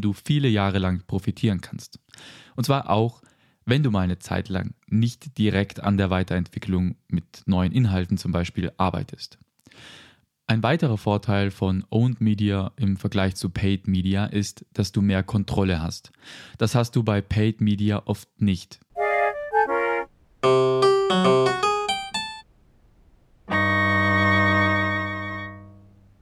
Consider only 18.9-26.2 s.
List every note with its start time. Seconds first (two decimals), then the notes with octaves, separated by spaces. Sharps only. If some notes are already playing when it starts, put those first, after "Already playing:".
18.97 G#4 D5 D#5 F5
19.32 D5
19.52 A4 G#5 G6
19.67 C#4 F4 A#4
20.44 C3
20.82 G4
21.10 F#3
21.25 C3
21.46 F#4
21.63 G#4
21.89 G5
22.15 A5
23.48 G2 D#4 C#6 A#6